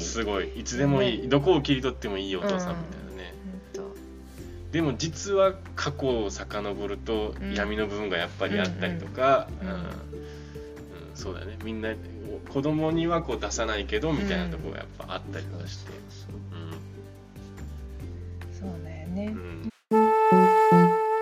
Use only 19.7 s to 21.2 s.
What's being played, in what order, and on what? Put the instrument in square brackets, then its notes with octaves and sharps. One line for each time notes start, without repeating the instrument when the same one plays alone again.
[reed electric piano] A3 [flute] A4
[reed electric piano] F#3
F3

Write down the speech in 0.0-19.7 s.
すごい。いつでもいい、どこを切り取ってもいいお父さんみたいなでも実は過去を遡るとうん。闇の部分がやっぱりあったりとか、うんうん。うん。うん。そうだね。みんな子供にはこう出さないけどみたいなところがやっぱあったりとかして、そうだよね、うん。